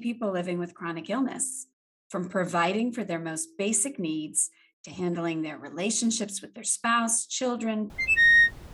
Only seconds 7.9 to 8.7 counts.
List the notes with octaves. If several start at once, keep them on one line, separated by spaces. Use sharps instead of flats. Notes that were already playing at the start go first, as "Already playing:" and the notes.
C7
E7
A#6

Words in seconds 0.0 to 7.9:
people living with chronic illness, from providing for their most basic needs to handling their relationships with their spouse, children,